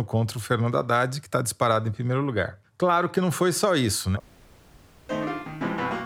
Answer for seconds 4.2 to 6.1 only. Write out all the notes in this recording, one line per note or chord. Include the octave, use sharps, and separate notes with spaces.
D#3 A3 D#4 C5
D4 F4
D#3
C3 E3 F3 G3 G#3
C2 F#2 B2 E3 B4
A#3 F#4 C#6